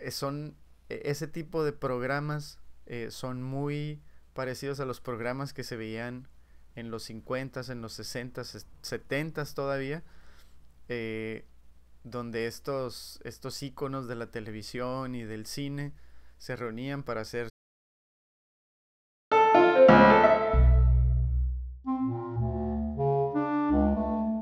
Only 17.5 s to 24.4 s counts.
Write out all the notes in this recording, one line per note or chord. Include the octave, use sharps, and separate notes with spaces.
A4
F4
C4
C#2
A4
E5
B1
C4
A#2
D2
C#3
D4
C#2
A3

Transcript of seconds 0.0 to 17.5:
eh, son e, ese tipo de programas eh, son muy parecidos a los programas que se veían en los 50 en los 60 70 todavía, donde estos, estos íconos de la televisión y del cine se reunían para hacer